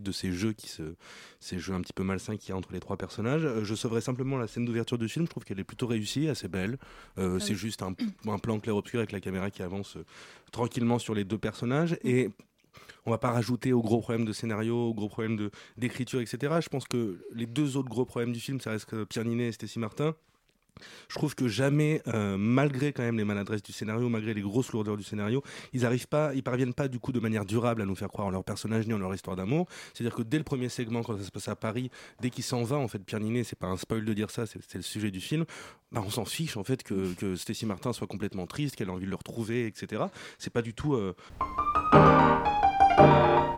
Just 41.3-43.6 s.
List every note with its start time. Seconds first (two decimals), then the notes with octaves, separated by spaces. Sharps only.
41.41 C6
41.58 D6
41.75 D#6
41.92 D#2 D#3 G3 C4 D#6
42.06 D6
42.19 A#5
42.45 G#5
42.63 G5
42.80 G5
42.90 F5
42.98 F2 D3 G3 A#3 G5
43.11 A#5
43.24 G#5
43.37 A#5